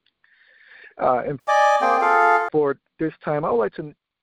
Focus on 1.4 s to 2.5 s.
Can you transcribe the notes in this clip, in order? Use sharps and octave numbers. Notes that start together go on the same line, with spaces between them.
D5 D#5 G#5 D6
A#3 C4 G#4 G5
F4 G#4 A4 F5